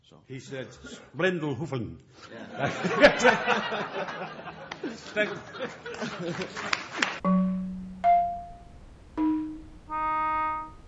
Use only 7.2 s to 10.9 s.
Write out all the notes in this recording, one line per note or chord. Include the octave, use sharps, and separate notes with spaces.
F#3
F5
D#4
D#4